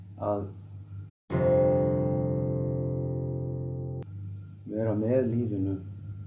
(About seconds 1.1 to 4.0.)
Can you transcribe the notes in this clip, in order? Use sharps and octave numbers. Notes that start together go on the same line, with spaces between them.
G1 F2 C3